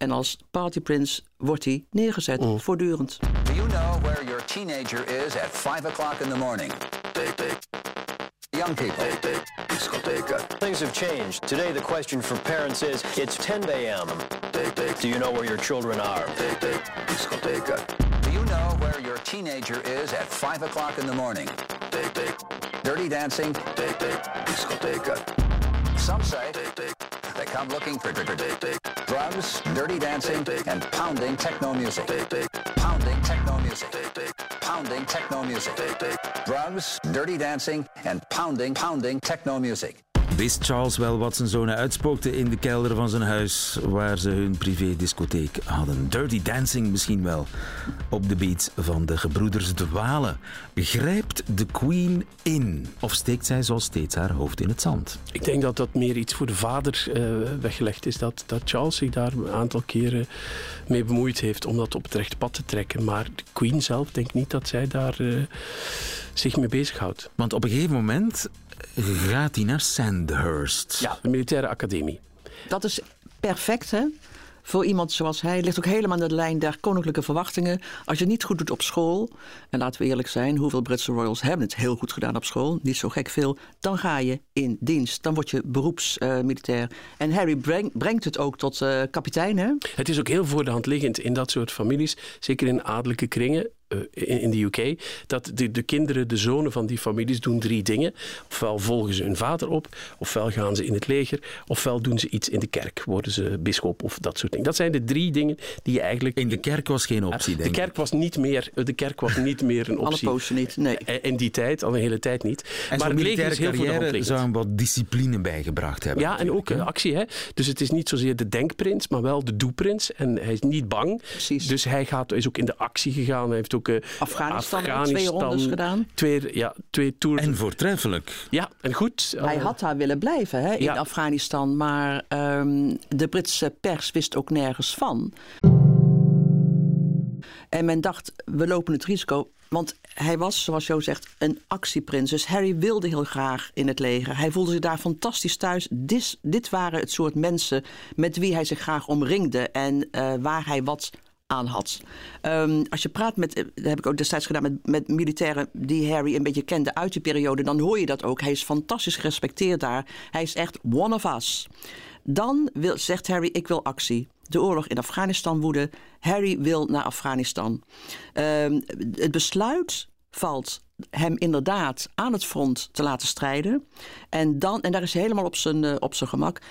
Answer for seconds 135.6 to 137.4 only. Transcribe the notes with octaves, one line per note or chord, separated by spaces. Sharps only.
B2 D3 F3 G3